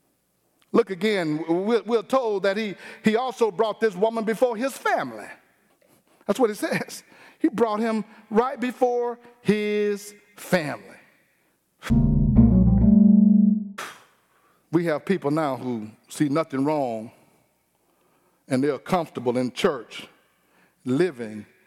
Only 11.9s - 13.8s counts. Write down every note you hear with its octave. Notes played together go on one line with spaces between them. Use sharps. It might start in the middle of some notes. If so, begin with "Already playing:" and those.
Already playing: E1 D2 C3 G#3 A#3
B1 A#2 G#3 A#3
F#3 G#3
F3 G3
G3 A3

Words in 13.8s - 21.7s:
We have people now who see nothing wrong and they're comfortable in church living